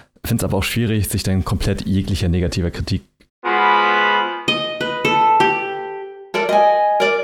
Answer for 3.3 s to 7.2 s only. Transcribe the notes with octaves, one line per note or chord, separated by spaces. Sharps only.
G#3 B3 F4 F#4 C5 B5
D#5
B4
A4
G4
A4 A#4 D5
D#5 G#5
A#4 D5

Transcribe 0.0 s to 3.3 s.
finde es aber auch schwierig, sich dann komplett jeglicher negativer Kritik